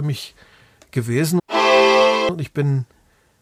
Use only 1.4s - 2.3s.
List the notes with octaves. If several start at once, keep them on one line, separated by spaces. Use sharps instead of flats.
A3 E4 G4 C5 E5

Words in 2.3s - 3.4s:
und ich bin